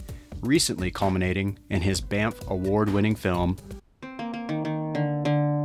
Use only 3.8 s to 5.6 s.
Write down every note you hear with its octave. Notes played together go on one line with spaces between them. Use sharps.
C4
A#3
A#3
D#3
D#3
D3
D3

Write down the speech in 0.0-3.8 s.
recently culminating in his Banff award winning film,